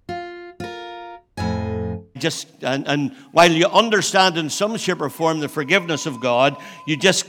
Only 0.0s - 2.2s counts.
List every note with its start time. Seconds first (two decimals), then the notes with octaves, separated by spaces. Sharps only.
0.09 F4
0.60 F4 A#4
1.37 F2 A2 D#5 G#5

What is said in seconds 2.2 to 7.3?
just, and, and while you understand in some shape or form the forgiveness of God, you just